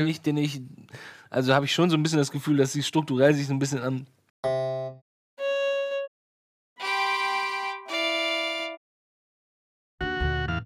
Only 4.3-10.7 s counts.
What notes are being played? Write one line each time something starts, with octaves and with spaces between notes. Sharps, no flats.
C3
C#5
G4 G5 B5 C6
E4 D5 F5
D#2 D4 F#4
D2 A#2
A1 E2 F5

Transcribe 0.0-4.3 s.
den ich, den ich, also habe ich schon so ein bisschen das Gefühl, dass sie strukturell sich so ein bisschen an